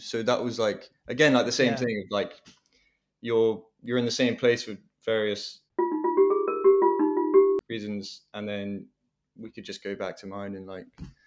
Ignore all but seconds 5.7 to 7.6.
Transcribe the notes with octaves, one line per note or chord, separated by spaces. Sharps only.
F4
D#4
F4
G4
G#4
A#4
G4
F4
D#4
F4
G4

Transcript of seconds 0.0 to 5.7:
So that was like again like the same Yeah. thing of like you're you're in the same place for various